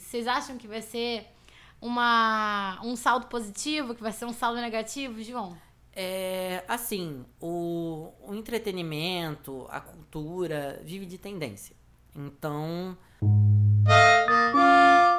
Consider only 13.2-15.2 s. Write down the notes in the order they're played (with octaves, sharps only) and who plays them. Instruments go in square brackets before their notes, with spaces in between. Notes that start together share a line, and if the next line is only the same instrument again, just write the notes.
[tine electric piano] G#2
[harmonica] A3 D#5 F5
[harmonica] A#3 [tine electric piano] D#6 A6
[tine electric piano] C#4 [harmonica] F4 D6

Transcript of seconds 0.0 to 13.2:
Vocês acham que vai ser uma, um saldo positivo, que vai ser um saldo negativo, João? É, assim, o, o entretenimento, a cultura vive de tendência. Então,